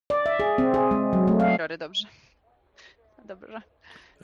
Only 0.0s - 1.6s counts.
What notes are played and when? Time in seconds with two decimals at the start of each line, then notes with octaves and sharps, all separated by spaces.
0.10 D5
0.26 E5
0.40 G#4
0.58 C4
0.74 G#4
0.91 G#3
1.13 F#3
1.27 A3
1.40 F5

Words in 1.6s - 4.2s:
Rory, dobrze. Dobrze. A,